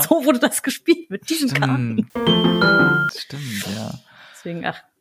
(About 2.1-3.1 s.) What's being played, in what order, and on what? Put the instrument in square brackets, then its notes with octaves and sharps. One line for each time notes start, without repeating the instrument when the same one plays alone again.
[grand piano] A#3
[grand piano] F3 A3 [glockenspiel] G7
[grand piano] F3 A3
[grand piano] E3 G3 [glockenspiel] F6
[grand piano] D3 F3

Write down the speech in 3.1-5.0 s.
Stimmt, stimmt, ja. Deswegen, ach,